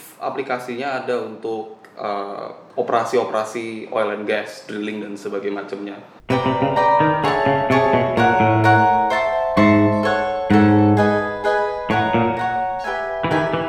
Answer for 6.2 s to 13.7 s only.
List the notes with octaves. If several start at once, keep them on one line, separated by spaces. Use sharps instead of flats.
C3 B4 D5 G5 A#5
C3
C#3
B4 D5 G5 A#5
D#3
D3 G#4 C#5 E5 A5
C#3
C3 G#4 C#5 E5 A5
B2
A#2 A#4 C#5 F#5
A2
A#4 C#5 F#5
C5 E5 A5 C#6
G#2 C5 E5 A5 C#6
A4 C#5 F#5
G#2 A4 C#5 F#5
G#4 B4 D#5 G#5
G#4 B4 D#5 G#5
A2 C#5 F#5 A#5
A#2
C#5 F#5 A#5
G4 B4 E5 G#5
E3
D#3 G4 B4 E5 G#5
E3